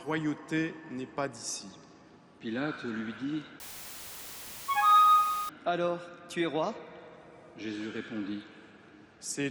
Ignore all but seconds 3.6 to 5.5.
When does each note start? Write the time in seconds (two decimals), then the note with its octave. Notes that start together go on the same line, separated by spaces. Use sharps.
4.68 C#6
4.75 G#5
4.82 D#6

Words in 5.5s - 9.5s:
Alors, tu es roi? Jésus répondit C'est